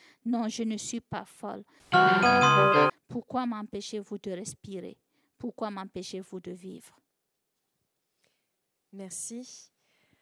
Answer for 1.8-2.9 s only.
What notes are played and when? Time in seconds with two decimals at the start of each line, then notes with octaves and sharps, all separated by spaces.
1.94 E3 G3 F#4 F6
2.07 F3 G3
2.23 G2 B3 E4 G#6 D#7
2.41 C#2 C6 D#6 D#7
2.56 G3
2.74 D3 G4 C5